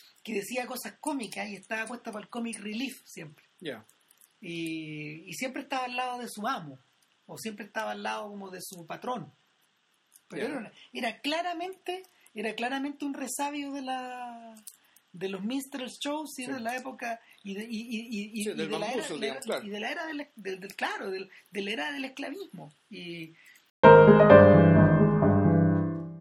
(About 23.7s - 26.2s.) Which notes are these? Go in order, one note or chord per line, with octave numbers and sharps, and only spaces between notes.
G#1 A#4 C5
G#3
D#5
G2 C5 D5
E3
G#1
G#3
G2
E3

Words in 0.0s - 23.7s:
que decía cosas cómicas y estaba puesta para el comic relief siempre. Y, y siempre estaba al lado de su amo, o siempre estaba al lado como de su patrón. Pero Ya. era, era claramente, era claramente un resabio de la de los minstrel shows y Sí. de la época y de, y, y- y- y- Sí, y del de la era, bambuzo, digamos, claro. y de la era del, del- del- claro del, de la era del esclavismo y,